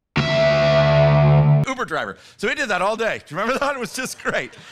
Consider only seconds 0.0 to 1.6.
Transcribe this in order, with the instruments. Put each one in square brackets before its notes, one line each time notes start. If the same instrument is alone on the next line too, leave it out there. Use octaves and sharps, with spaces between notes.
[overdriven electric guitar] D2 E5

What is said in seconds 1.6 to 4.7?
Uber driver. So we did that all day. Do you remember that? It was just great.